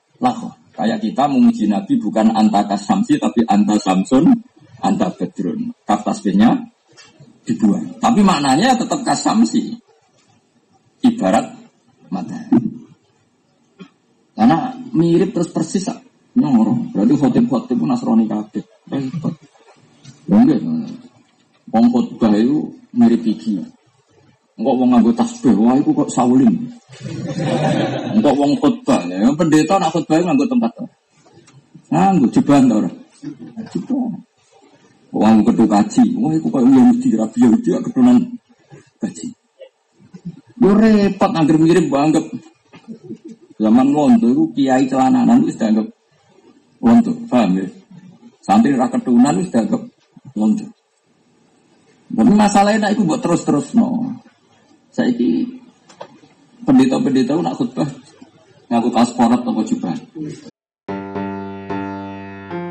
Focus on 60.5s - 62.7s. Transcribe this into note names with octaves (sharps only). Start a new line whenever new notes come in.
G2 G3
G2 G3
G2 G3
F3